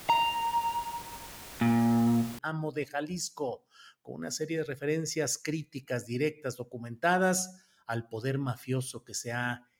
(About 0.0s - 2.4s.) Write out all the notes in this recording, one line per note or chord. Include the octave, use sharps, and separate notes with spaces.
A#5
A#2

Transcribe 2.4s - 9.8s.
amo de Jalisco, con una serie de referencias críticas directas, documentadas al poder mafioso que se ha